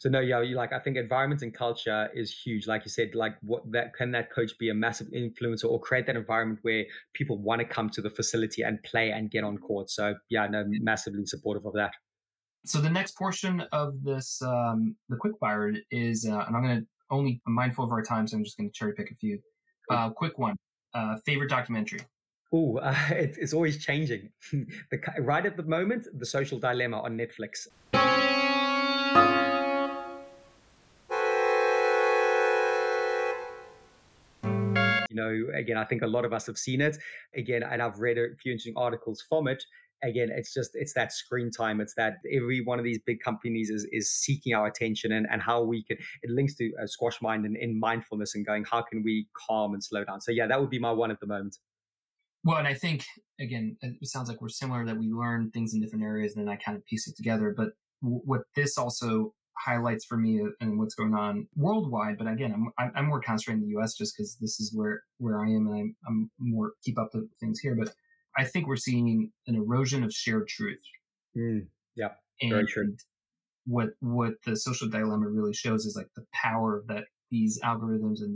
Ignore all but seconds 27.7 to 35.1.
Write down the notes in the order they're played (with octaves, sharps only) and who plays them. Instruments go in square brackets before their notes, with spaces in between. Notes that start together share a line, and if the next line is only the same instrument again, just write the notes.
[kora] C4 C#5 [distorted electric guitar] C#4
[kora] F4 [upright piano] D#6
[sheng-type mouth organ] F#4 A4 B4 C5 G5 G#5
[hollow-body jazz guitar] A2 G3 A3
[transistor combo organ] C#5 F5